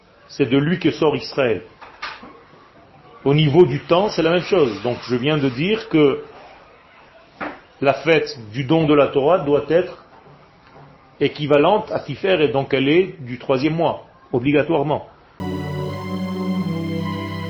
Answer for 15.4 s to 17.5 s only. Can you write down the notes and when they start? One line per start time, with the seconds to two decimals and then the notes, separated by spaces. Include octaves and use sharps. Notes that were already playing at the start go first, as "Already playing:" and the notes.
Already playing: F#2 D3 F#3 B5
15.81 G2 F#3 C6
16.55 G2 E3
16.91 B5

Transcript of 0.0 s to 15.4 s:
C'est de lui que sort Israël. Au niveau du temps, c'est la même chose. Donc je viens de dire que la fête du don de la Torah doit être équivalente à Tiferet, donc elle est du troisième mois, obligatoirement.